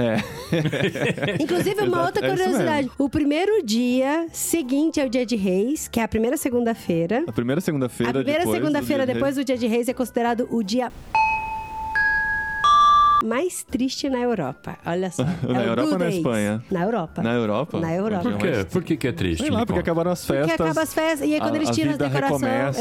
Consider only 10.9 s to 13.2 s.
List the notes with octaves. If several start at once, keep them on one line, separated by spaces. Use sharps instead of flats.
A5
G#6
D6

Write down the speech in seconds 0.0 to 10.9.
É. Inclusive, uma Exato, outra é curiosidade. O primeiro dia seguinte ao dia de reis, que é a primeira segunda-feira. A primeira segunda-feira A primeira segunda-feira depois do dia de reis é considerado o dia